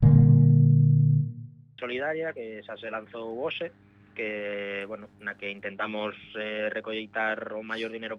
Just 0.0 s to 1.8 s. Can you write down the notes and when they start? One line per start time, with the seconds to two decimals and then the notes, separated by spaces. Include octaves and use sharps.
0.02 A#2 D3 G3 A#3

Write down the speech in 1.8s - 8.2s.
solidaria que xa se lanzou hoxe, que, bueno, na que intentamos eh, recolleitar o maior dinero